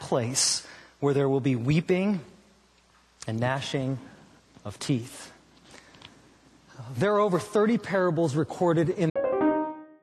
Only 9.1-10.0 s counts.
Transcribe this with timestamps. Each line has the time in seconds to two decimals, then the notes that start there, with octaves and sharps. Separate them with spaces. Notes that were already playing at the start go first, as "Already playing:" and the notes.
9.16 C#5
9.24 C5
9.32 G4
9.41 D#4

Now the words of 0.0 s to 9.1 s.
place where there will be weeping and gnashing of teeth. There are over 30 parables recorded in